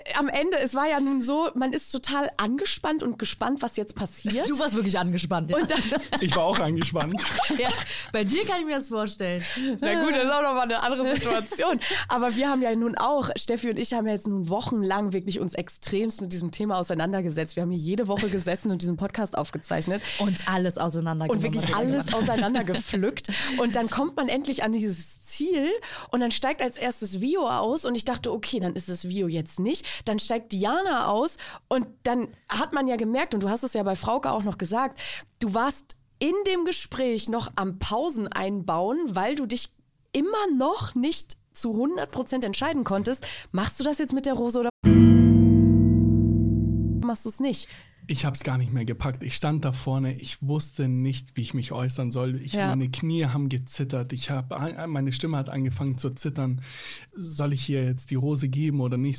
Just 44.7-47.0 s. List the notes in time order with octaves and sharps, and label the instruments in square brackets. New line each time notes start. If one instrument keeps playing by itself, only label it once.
[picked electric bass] B1 G#2 E3 A#3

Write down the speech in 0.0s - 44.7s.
am Ende, es war ja nun so, man ist total angespannt und gespannt, was jetzt passiert. Du warst wirklich angespannt. Ja. und dann, Ich war auch angespannt. ja, bei dir kann ich mir das vorstellen. Na gut, das ist auch nochmal eine andere Situation. Aber wir haben ja nun auch, Steffi und ich haben ja jetzt nun wochenlang wirklich uns extremst mit diesem Thema auseinandergesetzt. Wir haben hier jede Woche gesessen und diesen Podcast aufgezeichnet. Und alles auseinander Und wirklich alles auseinandergepflückt. Und dann kommt man endlich an dieses Ziel und dann steigt als erstes Vio aus und ich dachte, okay, dann ist es Vio jetzt nicht. Dann steigt Diana aus und dann hat man ja gemerkt, und du hast es ja bei Frauke auch noch gesagt, du warst in dem Gespräch noch am Pausen einbauen, weil du dich immer noch nicht zu 100% entscheiden konntest, machst du das jetzt mit der Rose oder